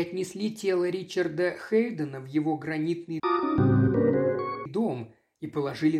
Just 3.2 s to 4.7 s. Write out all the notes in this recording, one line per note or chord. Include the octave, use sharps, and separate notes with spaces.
F4 F#4 A5 A#5 D6 D#6
C#4 D#4
A2 C#3 G3 C4 F#4 G4
A#3 C#4 D4 A#4 B4
F#4 G#4 C5
C#6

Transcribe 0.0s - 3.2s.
отнесли тело Ричарда Хейдена в его гранитный